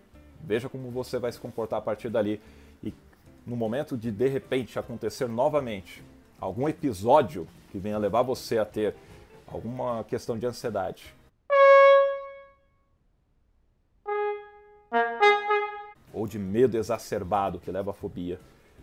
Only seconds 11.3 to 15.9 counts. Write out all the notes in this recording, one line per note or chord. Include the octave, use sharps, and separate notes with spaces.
C#5
G#4
A#3
G#4
G#4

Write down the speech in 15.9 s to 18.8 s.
ou de medo exacerbado que leva à fobia,